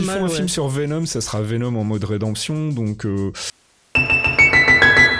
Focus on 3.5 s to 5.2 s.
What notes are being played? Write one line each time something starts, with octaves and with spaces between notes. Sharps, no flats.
E7
E7
E7
C#7
B6
B6
G#6
B6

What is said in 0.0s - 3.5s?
mal. font un ouais. film sur Venom, ça sera Venom en mode rédemption, donc euh,